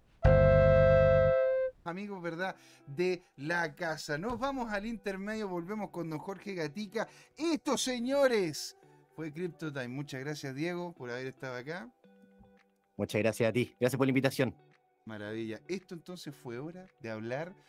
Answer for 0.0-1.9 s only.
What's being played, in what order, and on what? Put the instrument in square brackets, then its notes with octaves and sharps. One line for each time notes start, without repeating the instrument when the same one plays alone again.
[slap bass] G1 D#2 [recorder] C5 [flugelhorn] E5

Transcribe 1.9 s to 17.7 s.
amigos, ¿verdad? De la casa. Nos vamos al intermedio, volvemos con don Jorge Gatica. Estos señores fue Crypto Time. Muchas gracias, Diego, por haber estado acá. Muchas gracias a ti. Gracias por la invitación. Maravilla. Esto entonces fue hora de hablar